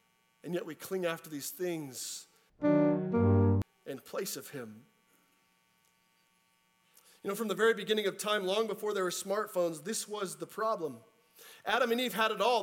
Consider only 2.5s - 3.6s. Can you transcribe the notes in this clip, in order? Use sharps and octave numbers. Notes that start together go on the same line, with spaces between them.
D#3 F#3 D4
G2 A#3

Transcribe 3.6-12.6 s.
in place of Him. You know, from the very beginning of time, long before there were smartphones, this was the problem. Adam and Eve had it all.